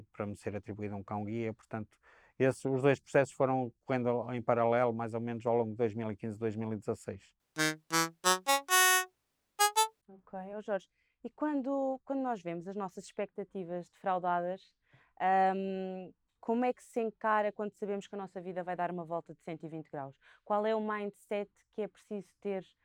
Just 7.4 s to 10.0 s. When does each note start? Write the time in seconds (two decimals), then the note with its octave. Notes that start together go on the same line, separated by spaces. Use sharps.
7.59 D#3
7.93 E3
8.25 F#3
8.48 C#4
8.71 F#4
9.60 G#4
9.77 A4